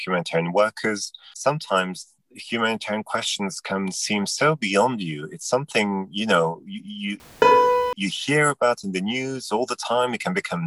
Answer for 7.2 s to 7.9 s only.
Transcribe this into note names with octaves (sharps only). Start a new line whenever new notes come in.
B4